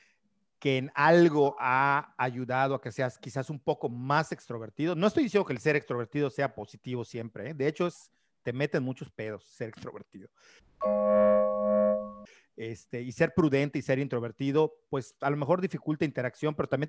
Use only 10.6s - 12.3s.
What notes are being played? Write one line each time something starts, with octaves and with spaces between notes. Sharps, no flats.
G#3 C5 D#5 C#6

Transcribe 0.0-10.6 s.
que en algo ha ayudado a que seas quizás un poco más extrovertido. No estoy diciendo que el ser extrovertido sea positivo siempre, ¿eh? de hecho es, te meten muchos pedos ser extrovertido.